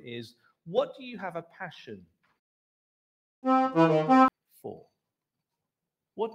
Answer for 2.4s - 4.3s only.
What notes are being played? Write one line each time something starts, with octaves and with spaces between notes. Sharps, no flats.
C4
E3
D#3
C4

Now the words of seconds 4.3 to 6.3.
for? What